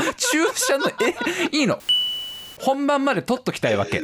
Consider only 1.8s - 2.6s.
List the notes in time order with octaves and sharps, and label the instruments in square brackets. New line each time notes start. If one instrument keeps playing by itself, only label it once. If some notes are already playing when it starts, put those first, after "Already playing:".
[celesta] F#7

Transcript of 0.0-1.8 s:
注射の、え、いいの。